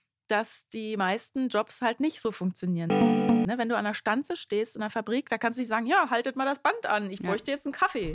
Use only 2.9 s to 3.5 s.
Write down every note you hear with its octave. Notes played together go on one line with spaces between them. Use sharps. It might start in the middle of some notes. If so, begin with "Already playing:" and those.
Already playing: G2 D3 G3 B3
A#3
A#3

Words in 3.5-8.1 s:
Ne? Wenn du an der Stanze stehst in der Fabrik, da kannst du nicht sagen, ja, haltet mal das Band an, ich ja. bräuchte jetzt einen Kaffee.